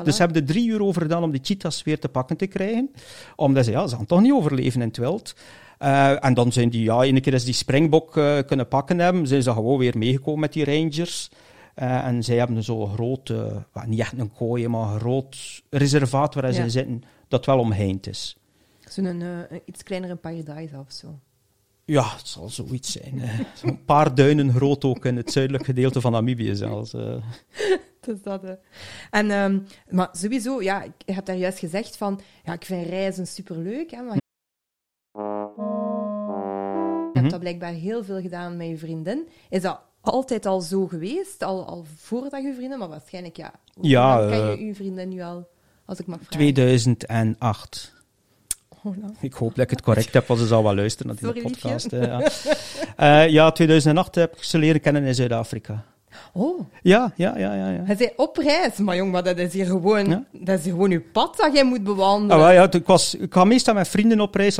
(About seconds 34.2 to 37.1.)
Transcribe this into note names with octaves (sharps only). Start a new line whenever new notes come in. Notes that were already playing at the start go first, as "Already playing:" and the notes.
G#2
G#3 A#3
G2
E4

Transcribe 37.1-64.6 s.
hebt dat blijkbaar heel veel gedaan met je vriendin. Is dat altijd al zo geweest, al, al voordat je vriendin, maar waarschijnlijk, ja. Hoe Ja, lang ken je eh, je vriendin nu al, als ik mag vragen? 2008. Oh, nou. Ik hoop dat ik het correct heb, want ze zal wel luisteren naar die podcast. ja. Eh, ja, 2008 heb ik ze leren kennen in Zuid-Afrika. Oh, Ja, ja, ja, ja. ja. hij zei op reis, maar jong, maar dat is hier gewoon, Ja. dat is hier gewoon je pad dat jij moet Ah, bewandelen. wel, ja, ik, was, ik ga meestal met vrienden op reis.